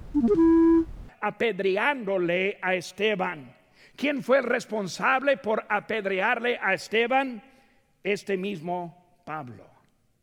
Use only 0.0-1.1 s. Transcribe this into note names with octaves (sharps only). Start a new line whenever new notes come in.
D4
A#3
G#4
E4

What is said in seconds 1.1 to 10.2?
apedreándole a Esteban. ¿Quién fue el responsable por apedrearle a Esteban? Este mismo Pablo.